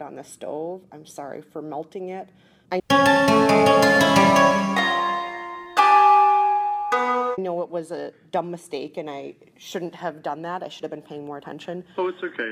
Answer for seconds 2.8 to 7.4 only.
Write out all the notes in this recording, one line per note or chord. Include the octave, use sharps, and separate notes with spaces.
C#4
A5
A3
G#3
C#4
F4
E4
G3
C#5
F4 A#5
G4 G#5 A5 F#6
B3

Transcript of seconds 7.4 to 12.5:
know it was a dumb mistake and I shouldn't have done that. I should have been paying more attention. Oh, it's okay,